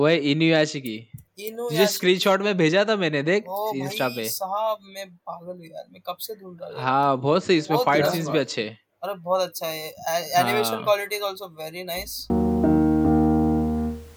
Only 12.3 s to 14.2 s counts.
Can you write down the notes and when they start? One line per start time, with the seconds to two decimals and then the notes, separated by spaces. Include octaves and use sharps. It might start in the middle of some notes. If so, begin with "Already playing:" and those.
Already playing: D#2 F#3
12.64 D#3
13.04 D#2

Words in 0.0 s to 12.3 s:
वो है इनुयाशिकी इनु तुझे स्क्रीनशॉट में भेजा था मैंने देख इंस्टा पे। साहब मैं पागल हूँ यार मैं कब से ढूंढ रहा हूँ? हाँ बहुत सही इसमें फाइट सीन्स भी अच्छे हैं। अरे बहुत अच्छा है। Animation quality is also very nice